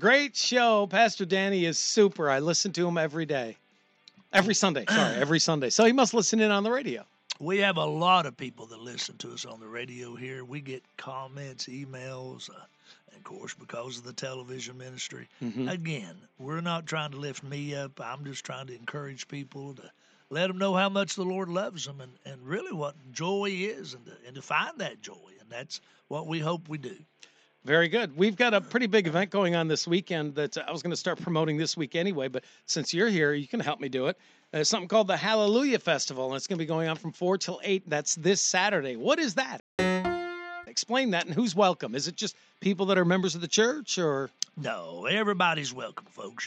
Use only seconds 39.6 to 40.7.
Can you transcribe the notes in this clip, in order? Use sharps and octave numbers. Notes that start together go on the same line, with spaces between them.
F#3
F4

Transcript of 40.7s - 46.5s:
Explain that, and who's welcome? Is it just people that are members of the church, or? No, everybody's welcome, folks.